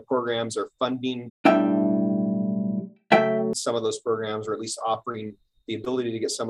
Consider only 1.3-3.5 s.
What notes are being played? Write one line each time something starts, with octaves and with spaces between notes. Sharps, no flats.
B1 A2 G3 D4 E5 G5
C#3 F#3 A3 E5 G5